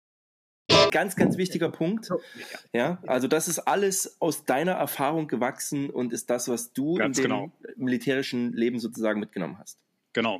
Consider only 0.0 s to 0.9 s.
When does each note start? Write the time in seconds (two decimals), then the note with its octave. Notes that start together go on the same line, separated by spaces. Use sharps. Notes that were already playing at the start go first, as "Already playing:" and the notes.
0.70 A#2 E4 G#4 C5 D5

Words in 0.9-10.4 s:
ganz, ganz wichtiger Punkt. Ja, also das ist alles aus deiner Erfahrung gewachsen und ist das, was du ganz in dem genau. militärischen Leben sozusagen mitgenommen hast. Genau,